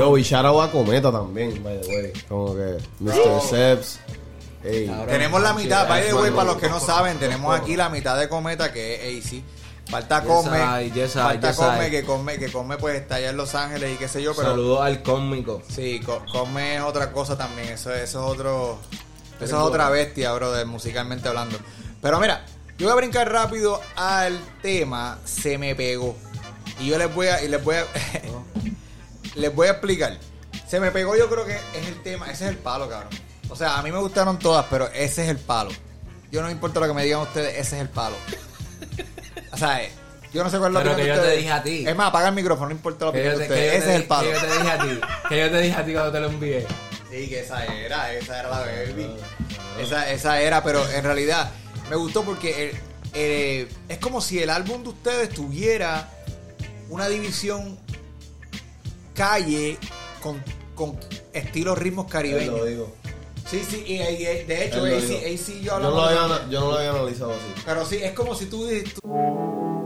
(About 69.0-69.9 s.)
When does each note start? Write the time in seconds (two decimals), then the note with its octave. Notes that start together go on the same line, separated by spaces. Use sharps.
69.04 D3 G#3
69.27 E3 D4
69.50 C3 E3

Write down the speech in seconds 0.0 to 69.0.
Yo, y shout a Cometa también, by the way. Como que Mr. Ey. Cabrón. Tenemos la mitad, by the way, para los que no saben, tenemos aquí la mitad de Cometa que es AC. Falta yes, I, falta yes, Come, I. que Come, que Come pues está allá en Los Ángeles y qué sé yo, pero Saludos al cómico. sí, Co- Come es otra cosa también, eso, eso es otro, eso es otra bestia, bro, de musicalmente hablando. Pero mira, yo voy a brincar rápido al tema, se me pegó. Y yo les voy a, y les voy a, les voy a explicar. Se me pegó, yo creo que es el tema, ese es el palo, cabrón. O sea, a mí me gustaron todas, pero ese es el palo. Yo no me importa lo que me digan ustedes, ese es el palo. O sea, eh, yo no sé cuál es la Pero opinión que te ustedes. dije a ti. Es más, apaga el micrófono, no importa la Que opinión yo de te- que ustedes. yo Ese te es el palo. Que yo te dije a ti. Que yo te dije a ti cuando te lo envié. Sí, que esa era, esa era la baby. Esa, esa era, pero en realidad me gustó porque eh, eh, es como si el álbum de ustedes tuviera una división calle con, con estilos ritmos lo caribeños. digo. Sí, sí, y, y- de hecho, AC. AC y yo Yo no, lo había, yo no lo había analizado así. Pero sí, es como si tú,